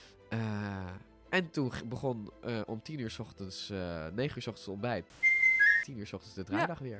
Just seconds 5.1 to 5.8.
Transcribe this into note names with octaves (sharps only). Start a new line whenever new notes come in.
C7
C7
G#6
A#6